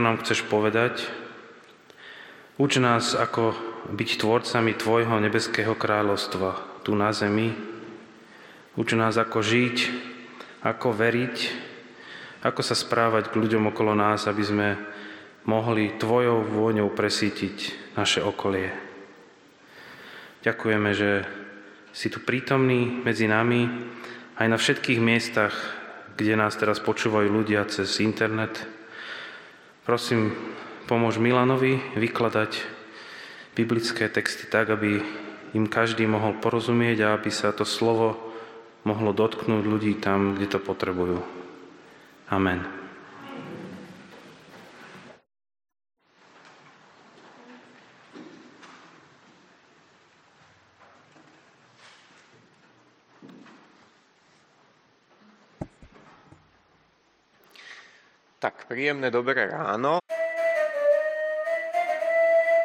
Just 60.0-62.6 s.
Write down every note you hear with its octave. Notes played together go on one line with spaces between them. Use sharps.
E5
E5
D#5
D5
D#5
E5
F5
D#5
E5